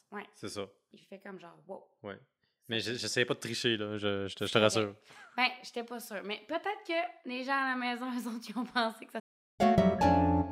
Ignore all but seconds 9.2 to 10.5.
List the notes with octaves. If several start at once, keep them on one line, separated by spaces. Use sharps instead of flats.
A3 A#3 F#4 C#5 F5 F#5
F2 F#3 G3 E5
F2 C#4 D4 D5 G#5 A5